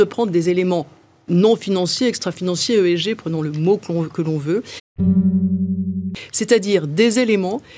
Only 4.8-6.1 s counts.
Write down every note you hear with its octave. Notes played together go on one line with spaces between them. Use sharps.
F#2 F#3 G3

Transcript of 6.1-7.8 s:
c'est-à-dire des éléments